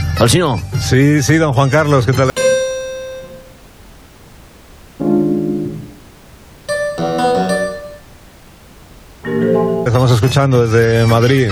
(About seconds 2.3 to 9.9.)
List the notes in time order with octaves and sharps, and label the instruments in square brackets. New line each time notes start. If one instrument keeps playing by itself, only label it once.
[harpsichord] C5
[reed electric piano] D#3 G#3 C#4 D4 F4
[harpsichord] D5
E2
B3
F#2
D5
[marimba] A#2 E3 A#3 D4 G4 A#4
F3 F#3 G4 A4 C5
G4 E5 G#5 C6
G4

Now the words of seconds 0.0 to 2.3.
Alcino? Sí, sí, don Juan Carlos, ¿qué tal?